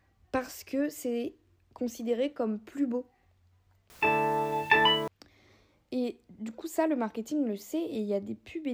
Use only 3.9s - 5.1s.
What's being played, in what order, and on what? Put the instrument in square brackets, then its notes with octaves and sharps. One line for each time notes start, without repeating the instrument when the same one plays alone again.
[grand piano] D3 A3 E4 [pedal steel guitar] A5
[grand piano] D3 A3 E4 [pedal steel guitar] A5
[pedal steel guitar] B5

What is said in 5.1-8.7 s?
Et du coup, ça, le marketing le sait et il y a des pubs et